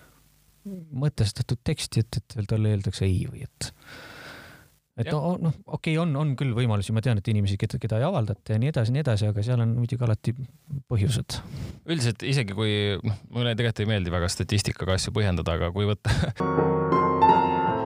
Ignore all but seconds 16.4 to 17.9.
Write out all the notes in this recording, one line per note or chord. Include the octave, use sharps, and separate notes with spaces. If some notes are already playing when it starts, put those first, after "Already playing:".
Already playing: F2 D#3 F#3 C#6
F2 D#3 F#3
F2 D#3 F#3 C6
A5
F2 D#3 F#3 A#5
A2 A3 C4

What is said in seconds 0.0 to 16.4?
mõtestatud teksti, et, et talle öeldakse ei või et et noh, noh, okei okay,, on, on küll võimalusi, ma tean, et inimesi, keda, keda ei avaldata ja nii edasi, nii edasi, aga seal on muidugi alati põhjused. üldiselt isegi kui, noh, mulle tegelikult ei meeldi väga statistikaga asju põhjendada, aga kui võtta